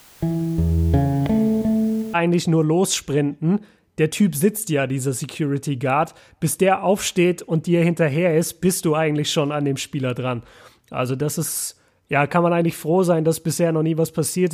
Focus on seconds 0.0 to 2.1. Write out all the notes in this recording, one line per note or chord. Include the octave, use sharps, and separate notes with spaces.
E3
E2
C#3
A3
A3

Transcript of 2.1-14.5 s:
eigentlich nur lossprinten. Der Typ sitzt ja, dieser Security Guard. Bis der aufsteht und dir hinterher ist, bist du eigentlich schon an dem Spieler dran. Also das ist, ja, kann man eigentlich froh sein, dass bisher noch nie was passiert